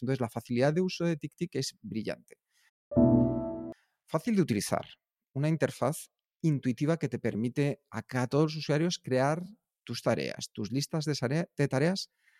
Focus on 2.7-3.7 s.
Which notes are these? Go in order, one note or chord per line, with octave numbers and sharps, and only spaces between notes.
D5
B1 B2 A3 D4 E4 E5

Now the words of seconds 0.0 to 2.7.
Entonces, la facilidad de uso de TickTick es brillante.